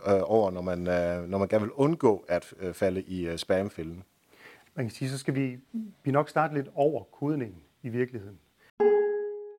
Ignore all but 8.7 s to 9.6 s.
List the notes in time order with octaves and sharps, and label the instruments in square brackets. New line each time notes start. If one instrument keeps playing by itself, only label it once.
[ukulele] G#4